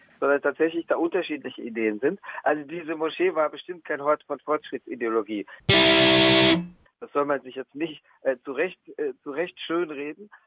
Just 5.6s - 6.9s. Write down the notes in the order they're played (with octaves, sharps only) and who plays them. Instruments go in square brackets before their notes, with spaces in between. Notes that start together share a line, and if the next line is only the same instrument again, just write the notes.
[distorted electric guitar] G3 E4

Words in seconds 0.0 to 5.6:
sondern tatsächlich da unterschiedliche Ideen sind. Also diese Moschee war bestimmt kein Hort von Fortschrittsideologie.